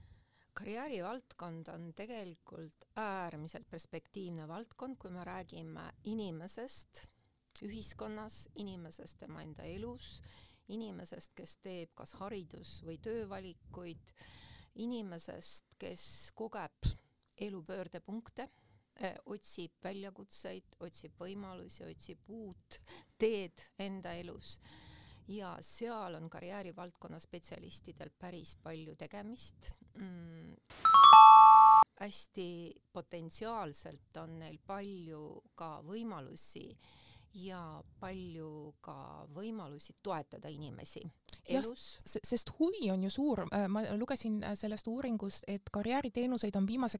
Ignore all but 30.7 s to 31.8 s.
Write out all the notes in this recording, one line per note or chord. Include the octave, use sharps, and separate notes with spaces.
E6
C#6
D6
A5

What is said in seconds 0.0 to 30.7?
karjäärivaldkond on tegelikult äärmiselt perspektiivne valdkond, kui me räägime inimesest ühiskonnas, inimesest tema enda elus inimesest, kes teeb kas haridus- või töövalikuid, inimesest, kes kogeb elu pöördepunkte, eh, otsib väljakutseid, otsib võimalusi, otsib uut teed enda elus ja seal on karjäärivaldkonna spetsialistidel päris palju tegemist mm,.